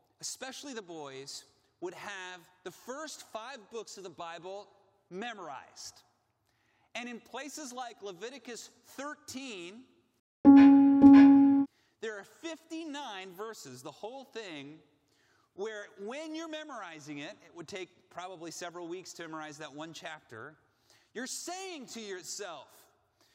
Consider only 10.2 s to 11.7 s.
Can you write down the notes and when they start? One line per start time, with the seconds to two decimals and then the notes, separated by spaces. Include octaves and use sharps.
10.45 C#4
11.02 C#4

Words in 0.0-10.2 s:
especially the boys, would have the first five books of the Bible memorized. And in places like Leviticus 13,